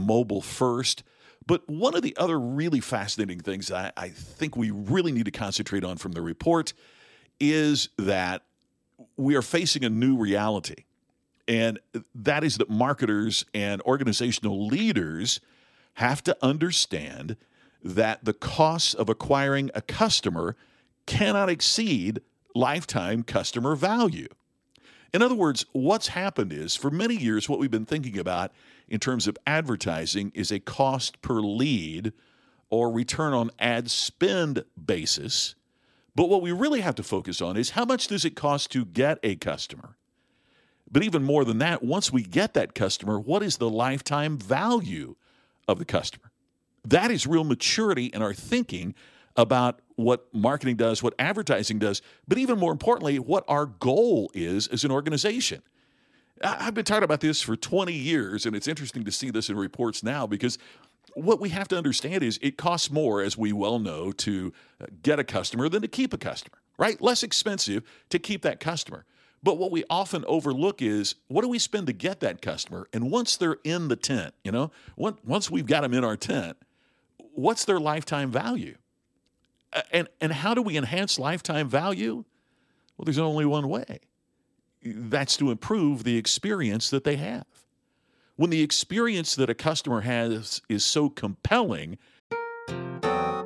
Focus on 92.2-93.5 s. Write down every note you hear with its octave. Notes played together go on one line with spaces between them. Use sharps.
A#4
C3 F3
E2 F#3 C4 F#4 A4 G5 D#6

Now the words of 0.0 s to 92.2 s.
mobile first. But one of the other really fascinating things I, I think we really need to concentrate on from the report is that we are facing a new reality. And that is that marketers and organizational leaders have to understand that the costs of acquiring a customer cannot exceed lifetime customer value. In other words, what's happened is for many years, what we've been thinking about in terms of advertising is a cost per lead or return on ad spend basis. But what we really have to focus on is how much does it cost to get a customer? But even more than that, once we get that customer, what is the lifetime value of the customer? That is real maturity in our thinking about what marketing does, what advertising does, but even more importantly, what our goal is as an organization. I've been talking about this for 20 years, and it's interesting to see this in reports now because what we have to understand is it costs more, as we well know, to uh, get a customer than to keep a customer, right? Less expensive to keep that customer. But what we often overlook is what do we spend to get that customer? And once they're in the tent, you know, once we've got them in our tent, what's their lifetime value? And, and how do we enhance lifetime value? Well, there's only one way that's to improve the experience that they have. When the experience that a customer has is so compelling,